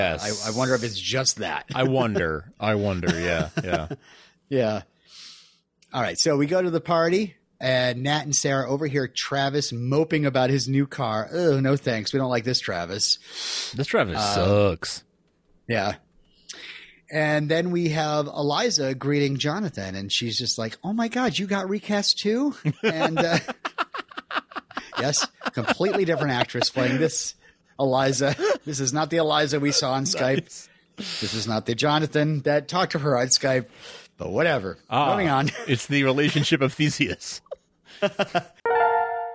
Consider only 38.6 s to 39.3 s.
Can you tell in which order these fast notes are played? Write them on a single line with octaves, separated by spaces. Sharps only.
A#4 F#5 A5 F5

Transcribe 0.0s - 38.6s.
Yes. I, I wonder if it's just that. I wonder. I wonder. Yeah. Yeah. Yeah. All right. So we go to the party, and Nat and Sarah overhear Travis moping about his new car. Oh, no thanks. We don't like this, Travis. This Travis Uh, sucks. Yeah. And then we have Eliza greeting Jonathan, and she's just like, "Oh my God, you got recast too!" And uh, yes, completely different actress playing this Eliza. This is not the Eliza we saw on Skype. This is not the Jonathan that talked to her on Skype. But whatever. Ah, Moving on. it's the relationship of Theseus.